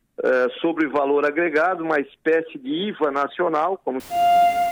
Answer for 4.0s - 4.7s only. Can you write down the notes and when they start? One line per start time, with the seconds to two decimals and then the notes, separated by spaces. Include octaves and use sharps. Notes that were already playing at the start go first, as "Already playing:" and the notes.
4.12 F5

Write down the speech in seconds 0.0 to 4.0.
é, sobre valor agregado, uma espécie de IVA nacional, como